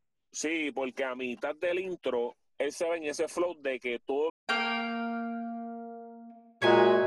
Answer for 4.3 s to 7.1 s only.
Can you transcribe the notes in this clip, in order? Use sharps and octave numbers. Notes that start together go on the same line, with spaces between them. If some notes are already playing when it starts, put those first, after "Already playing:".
A#3 F5 G5
A#2 G#3 F#4 C#5 E5 G#5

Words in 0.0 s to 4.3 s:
Sí, porque a mitad del intro, él se ve en ese flow de que todo